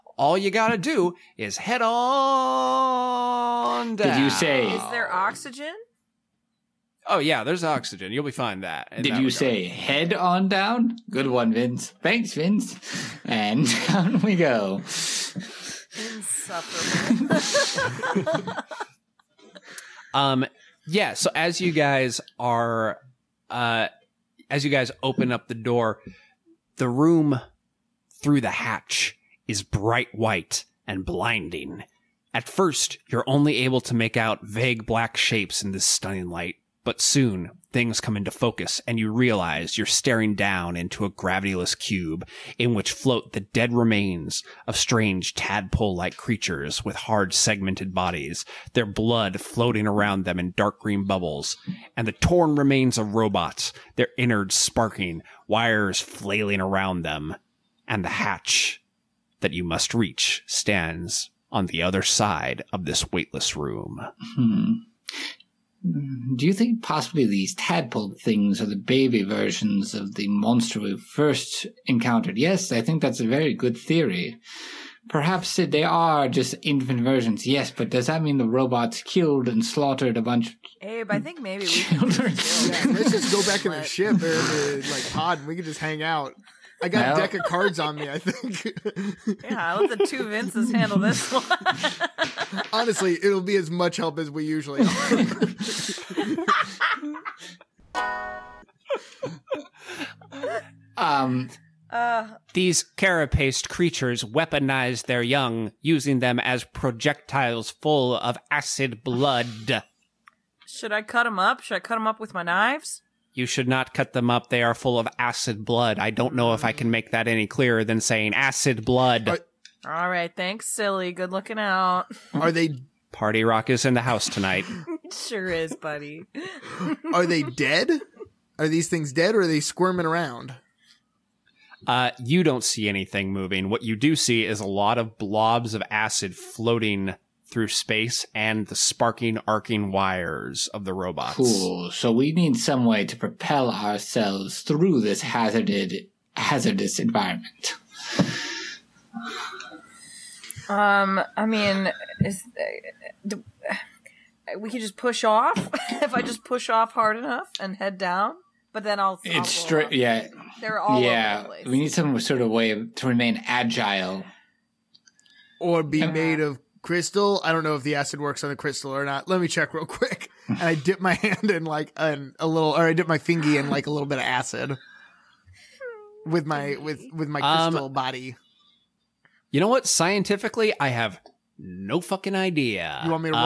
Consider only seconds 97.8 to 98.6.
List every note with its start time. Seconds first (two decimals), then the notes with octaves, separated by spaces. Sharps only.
97.95 G#3 B3 F#4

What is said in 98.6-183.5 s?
um, Uh, These carapaced creatures weaponize their young, using them as projectiles full of acid blood. should I cut them up? Should I cut them up with my knives? You should not cut them up. They are full of acid blood. I don't know if I can make that any clearer than saying acid blood. But- All right, thanks, silly. Good looking out. Are they Party Rock is in the house tonight. Sure is, buddy. are they dead? Are these things dead or are they squirming around? Uh, you don't see anything moving. What you do see is a lot of blobs of acid floating through space and the sparking, arcing wires of the robots. cool. So we need some way to propel ourselves through this hazarded, hazardous environment. Um, I mean, is do, we could just push off if I just push off hard enough and head down. But then I'll. I'll It's straight, yeah, They're all over the yeah. place. We need some sort of way to remain agile. Or be made of crystal? I don't know if the acid works on the crystal or not. Let me check real quick. And I dip my hand in like an, a little, or I dip my fingy in like a little bit of acid. With my, with, with my Um, crystal body. You know what? Scientifically, I have no fucking idea. You want me to roll?